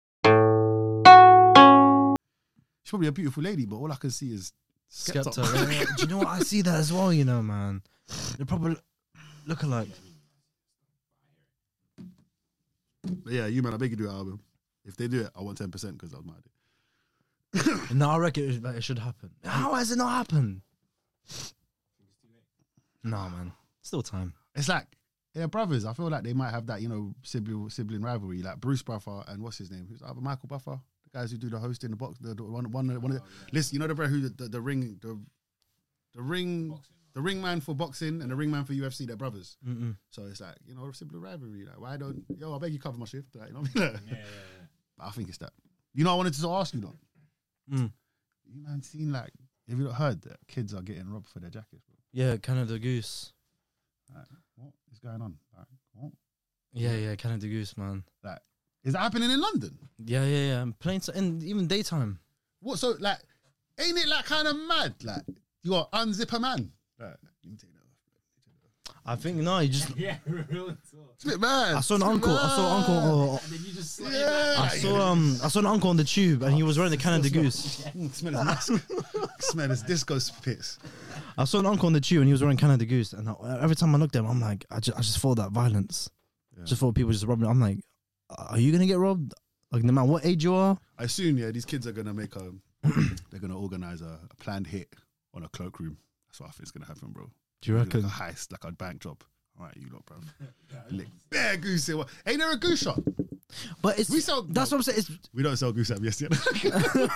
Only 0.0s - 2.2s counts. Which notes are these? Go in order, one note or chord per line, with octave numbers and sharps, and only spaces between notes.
A2
F#4
C#4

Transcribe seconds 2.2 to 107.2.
She's probably a beautiful lady, but all I can see is Skepta. Skepta. yeah, yeah. Do you know what? I see that as well. You know, man. they're probably look alike. But yeah, you man, I beg you do an album. If they do it, I want 10% because I was mad. No, I reckon it, like, it should happen. How has it not happened? Nah, man. Still time. It's like they're brothers. I feel like they might have that, you know, sibling sibling rivalry. Like Bruce Buffer and what's his name? Who's the other Michael Buffer? The guys who do the hosting, the box, the, the one, one, one of the listen. You know the bro who the, the ring, the the ring, Boxing. the ring man for boxing and the ring man for UFC. They're brothers. So it's like you know sibling rivalry. Like why don't yo? I beg you cover my shift. Like, you know what I mean? Yeah, yeah, yeah. But I think it's that. You know, I wanted to ask you though. Mm. You man seen like have you not heard that kids are getting robbed for their jackets, bro? Yeah, Canada Goose. Like, what is going on? Like, what? Yeah, yeah, Canada Goose, man. Like, is that happening in London? Yeah, yeah, yeah. I'm playing so, in even daytime. What? So like, ain't it like kind of mad? Like, you are unzip a man. Like, let me take that off. I think no, you just. Yeah, real talk. It's a bit mad. I saw an It's a bit uncle. I saw an uncle. mad. uh, And then you just slide Yeah. I saw um. I saw an uncle on the tube, and he was wearing the Canada Goose. Mm, smell his mask. smell his disco spits. I saw an uncle on the tube, and he was wearing Canada Goose. And I, every time I looked at him, I'm like, I just, I just felt that violence. Just thought people just robbing. I'm like, are you gonna get robbed? Like no matter what age you are. I assume yeah, these kids are gonna make a. they're gonna organize a, a planned hit on a cloakroom. That's what I think is gonna happen, bro. Do you reckon? Like a heist, like a bank job. All right, you lot, bro. Lick bare goose. Eh? here. Ain't there a goose shop? But it's We sell- that's what I'm saying. It's, We don't sell goose at yes yet.